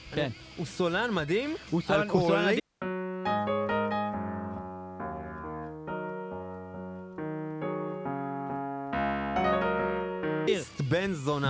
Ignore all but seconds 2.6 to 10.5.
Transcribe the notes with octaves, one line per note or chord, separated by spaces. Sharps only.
F#3
G#2 D#5 G#5
G#4 C#5
G#2 A#4 D#5
D#5 G#5
F#2
F#2
D#2
D#3
F#3 A#4 D#5
F#2
F#3
D#3
F#3 G#4 C#5
C#3
C#3
C#2
F#3 F#5
D#5
C#5
A#4 D#5
F#3
D#3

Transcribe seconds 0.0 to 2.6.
כן. הוא סולן מדהים, הוא סולן- הוא סולן אדיר.